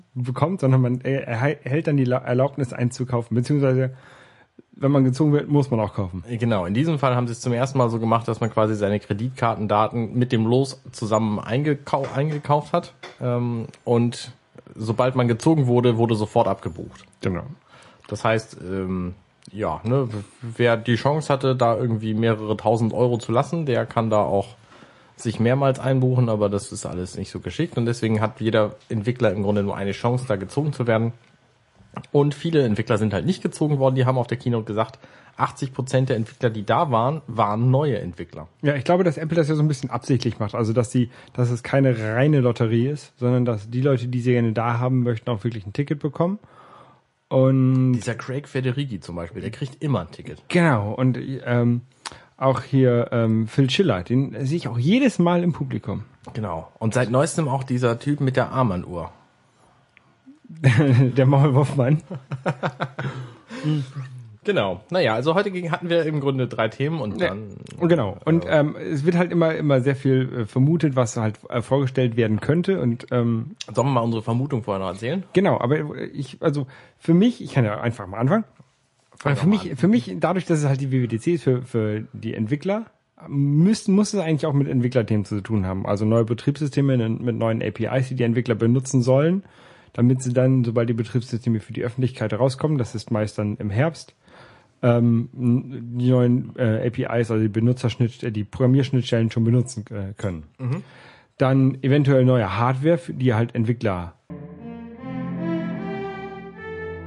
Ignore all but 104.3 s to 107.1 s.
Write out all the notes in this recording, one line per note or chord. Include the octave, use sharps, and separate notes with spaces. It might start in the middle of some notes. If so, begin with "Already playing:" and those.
Already playing: E2 D3 F3
A#3
D2 C3 F3 C4
E4
G4
F2 E3 A4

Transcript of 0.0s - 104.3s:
bekommt, sondern man äh, erhält dann die La- Erlaubnis einzukaufen. Beziehungsweise, wenn man gezogen wird, muss man auch kaufen. Genau, in diesem Fall haben sie es zum ersten Mal so gemacht, dass man quasi seine Kreditkartendaten mit dem Los zusammen eingekau eingekauft hat. Ähm, und sobald man gezogen wurde, wurde sofort abgebucht. Genau. Das heißt, ähm, ja, ne, wer die Chance hatte, da irgendwie mehrere tausend Euro zu lassen, der kann da auch sich mehrmals einbuchen, aber das ist alles nicht so geschickt und deswegen hat jeder Entwickler im Grunde nur eine Chance, da gezogen zu werden. Und viele Entwickler sind halt nicht gezogen worden, die haben auf der Keynote gesagt, 80 Prozent der Entwickler, die da waren, waren neue Entwickler. Ja, ich glaube, dass Apple das ja so ein bisschen absichtlich macht. Also, dass sie, dass es keine reine Lotterie ist, sondern dass die Leute, die sie gerne da haben möchten, auch wirklich ein Ticket bekommen. Und Dieser Craig Federighi zum Beispiel, der kriegt immer ein Ticket. genau, und ähm, auch hier ähm, Phil Schiller, den sehe ich auch jedes Mal im Publikum. Genau. Und seit neuestem auch dieser Typ mit der Armbanduhr. Der Maulwurfmann. Genau. Naja, also heute hatten wir im Grunde drei Themen und Ja, dann Genau. Und ähm, es wird halt immer immer sehr viel äh, vermutet, was halt äh, vorgestellt werden könnte. Und ähm, Sollen wir mal unsere Vermutung vorher noch erzählen? genau, aber ich, also für mich, ich kann ja einfach mal anfangen. Fang für mich, an. für mich, dadurch, dass es halt die WWDC ist für, für die Entwickler, müssten, muss es eigentlich auch mit Entwicklerthemen zu tun haben. Also neue Betriebssysteme mit neuen APIs, die die Entwickler benutzen sollen, damit sie dann, sobald die Betriebssysteme für die Öffentlichkeit rauskommen, das ist meist dann im Herbst, ähm, die neuen äh, APIs, also die Benutzerschnitt, die Programmierschnittstellen schon benutzen äh, können. Dann eventuell neue Hardware, die halt Entwickler